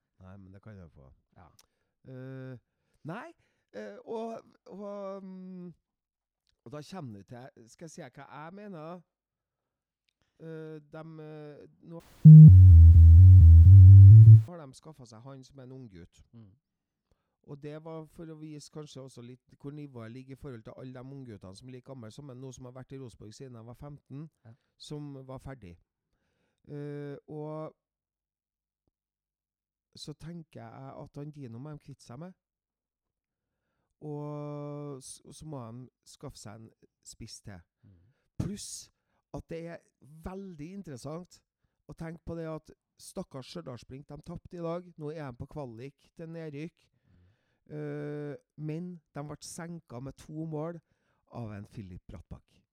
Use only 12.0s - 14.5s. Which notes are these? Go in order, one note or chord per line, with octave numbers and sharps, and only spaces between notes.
D#3
F#2
E2
E2
F#2
E2
F#2
G2
F#2
G2
A2
A2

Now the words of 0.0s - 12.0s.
Nei, men det kan han få. Ja. Uh, nei, uh, og, og, um, og da kommer du til Skal jeg si hva jeg mener? Eh, nå